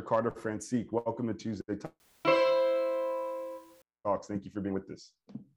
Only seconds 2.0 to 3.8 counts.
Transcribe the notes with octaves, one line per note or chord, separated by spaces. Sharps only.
E4 C5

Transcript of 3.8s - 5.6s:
Talks. Thank you for being with us.